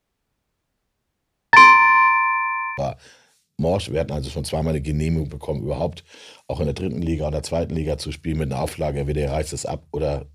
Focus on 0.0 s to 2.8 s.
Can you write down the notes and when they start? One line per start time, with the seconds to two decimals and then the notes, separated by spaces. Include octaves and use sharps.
1.53 A#5 C6 A6 D7